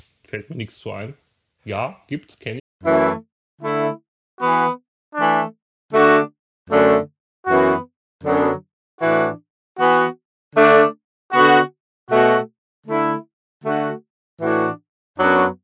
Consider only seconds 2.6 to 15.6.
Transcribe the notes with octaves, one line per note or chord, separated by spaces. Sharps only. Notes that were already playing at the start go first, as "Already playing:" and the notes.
F#2 E3 A3 E4
D3 A3 E4
E3 B3 F#4
E3 A3 D4
D3 A3 D4 F#4
F#2 D3 A3
F#2 E3 B3 F#4
F#2 D3 F#3 B3 D4
A2 E3 D4 F#4
E3 B3 F#4
D3 A3 D4
D3 B3 F#4
B2 A3 F#4
D3 A3 E4
D3 A3 F#4
A2 E3 D4 F#4
F#2 F#3 B3 D4 F#4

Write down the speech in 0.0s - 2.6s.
Fällt mir nichts zu ein. Ja, gibt's, kenne